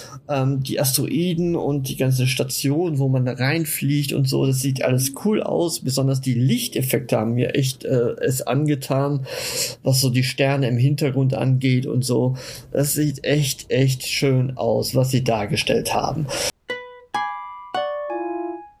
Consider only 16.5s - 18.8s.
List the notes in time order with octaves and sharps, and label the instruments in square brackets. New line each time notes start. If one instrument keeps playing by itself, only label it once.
[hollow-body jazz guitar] B4
[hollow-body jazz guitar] G#5 [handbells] B5 D6 C7
[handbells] D5 C#6 [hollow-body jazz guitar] F#5
[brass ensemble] E4 F4 [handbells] G#5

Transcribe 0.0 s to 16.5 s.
Ähm, die Asteroiden und die ganze Station, wo man da reinfliegt und so, das sieht alles cool aus. Besonders die Lichteffekte haben mir echt äh, es angetan, was so die Sterne im Hintergrund angeht und so. Das sieht echt, echt schön aus, was sie dargestellt haben.